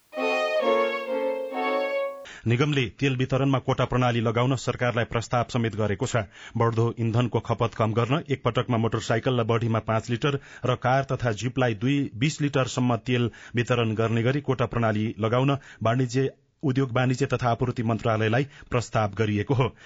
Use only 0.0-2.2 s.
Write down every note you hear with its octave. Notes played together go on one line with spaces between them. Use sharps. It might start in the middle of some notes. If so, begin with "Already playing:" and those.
C4 F#4 A4 D#5
A#3 C#4 F4 A4 C#5
A#3 C#4 A4 C5
C4 D#4 F#4 A4 C#5